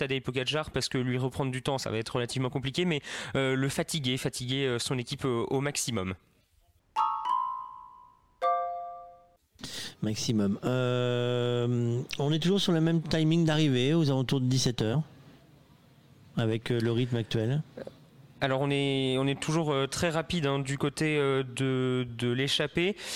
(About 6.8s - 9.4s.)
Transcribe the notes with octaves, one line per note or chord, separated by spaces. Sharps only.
A5 A#5 C#6 D#6 E6
B5 C6
C5 F5 D6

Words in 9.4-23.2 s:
Maximum. Euh, on est toujours sur le même timing d'arrivée, aux alentours de 17h, avec euh, le rythme actuel alors on est on est toujours euh, très rapide hein, du côté euh, de, de l'échappée.